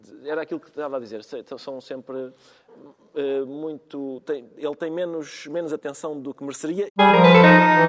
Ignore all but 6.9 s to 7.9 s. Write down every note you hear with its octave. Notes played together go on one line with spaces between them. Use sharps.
G3 G#4
F3 A#4
B4
A4
D#4
E3